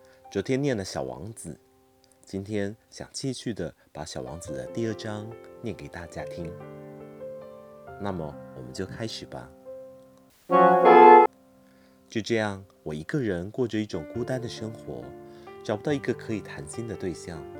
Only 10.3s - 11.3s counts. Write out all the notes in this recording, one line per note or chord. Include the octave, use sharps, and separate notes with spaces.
F3 F#3 C#4 F#4
B3 F4 G#4 A4 A5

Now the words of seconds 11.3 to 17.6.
就这样，我一个人过着一种孤单的生活，找不到一个可以谈心的对象。